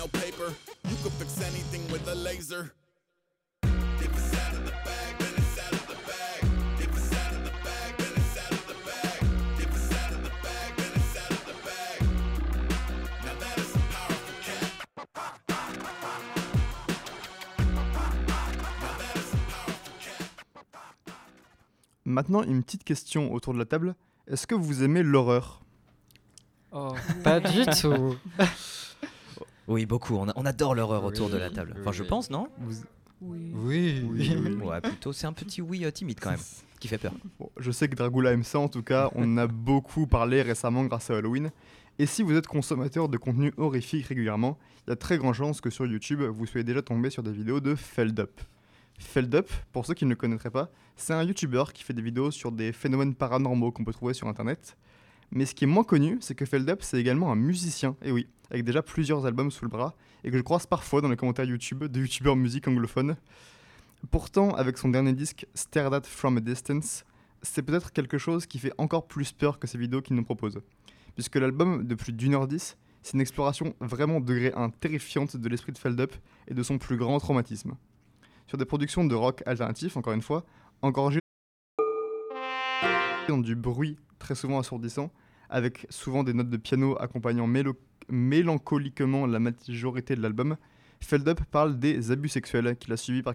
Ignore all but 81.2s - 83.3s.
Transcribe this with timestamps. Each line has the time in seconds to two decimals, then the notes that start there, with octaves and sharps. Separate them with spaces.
81.79 A4
82.32 C4
82.82 F4 G4 A#4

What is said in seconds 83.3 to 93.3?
dans du bruit très souvent assourdissant, avec souvent des notes de piano accompagnant mélancoliquement la majorité de l'album, Feldup parle des abus sexuels qu'il a subis par